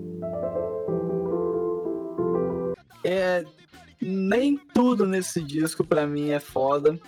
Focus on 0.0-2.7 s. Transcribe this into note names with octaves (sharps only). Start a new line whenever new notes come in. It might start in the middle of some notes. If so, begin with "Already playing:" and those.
Already playing: G2 F3 A3
E5
D5
C5 E5
A4 C5
F2 E3 G3 G4 B4
G4 B4
B4
F4 A4
F4 A4
E4 G4
F2 C3 G3 F4 A4
G4 B4
G4 B4